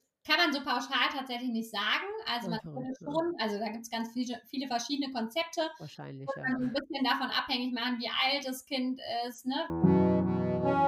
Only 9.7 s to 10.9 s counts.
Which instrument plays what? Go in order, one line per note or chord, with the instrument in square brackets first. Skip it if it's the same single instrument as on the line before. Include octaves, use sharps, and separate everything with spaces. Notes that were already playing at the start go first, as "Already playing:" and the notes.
Already playing: [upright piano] E2
[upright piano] F#2 [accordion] B2
[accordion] B2
C#4